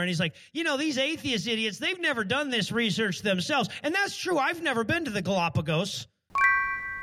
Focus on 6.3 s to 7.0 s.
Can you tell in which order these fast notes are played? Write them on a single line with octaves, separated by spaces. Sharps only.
C#6 D7 G6 B6